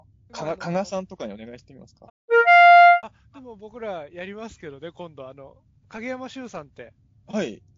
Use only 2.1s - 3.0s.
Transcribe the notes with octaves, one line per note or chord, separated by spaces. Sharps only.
A#4
F5